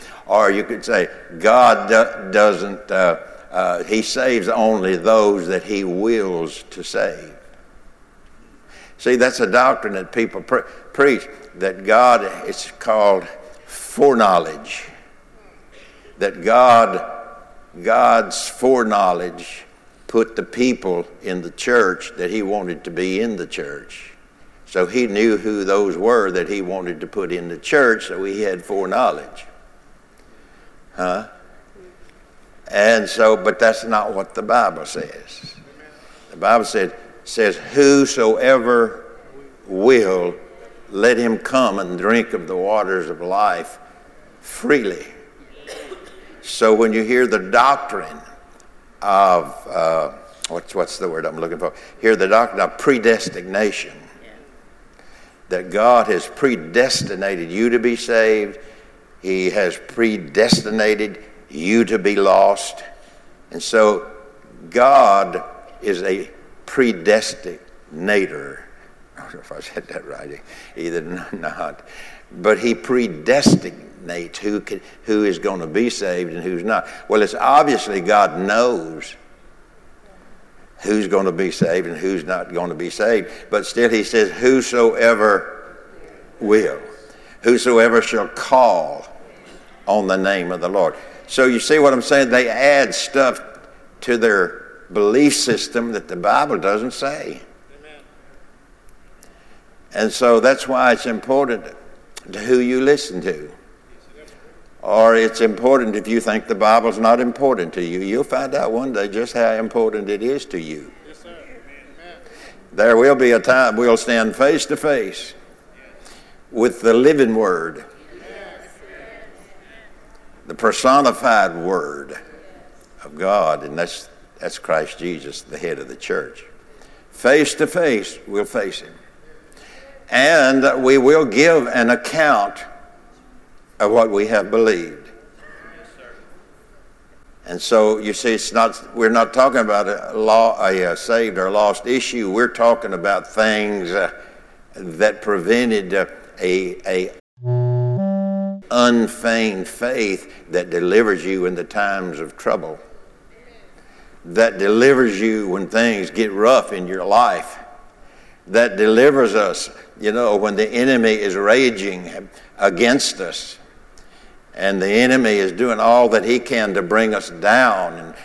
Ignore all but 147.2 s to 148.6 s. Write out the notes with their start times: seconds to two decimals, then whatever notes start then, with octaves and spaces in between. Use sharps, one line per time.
147.40 B2
147.97 G3